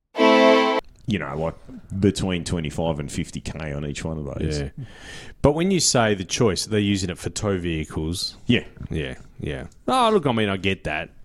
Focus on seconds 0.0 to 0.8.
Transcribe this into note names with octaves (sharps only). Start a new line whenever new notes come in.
A3 C4 E4 A4